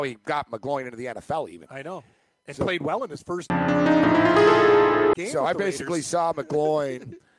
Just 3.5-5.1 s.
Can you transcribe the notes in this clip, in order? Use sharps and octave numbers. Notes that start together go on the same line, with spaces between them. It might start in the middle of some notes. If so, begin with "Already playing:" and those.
Already playing: F2 C#3 F3 D4
D4
D#4
A#1 A2 F3 D#4
E4
F4
G#4
A4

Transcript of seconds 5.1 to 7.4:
game. So I basically Raiders. saw McGloin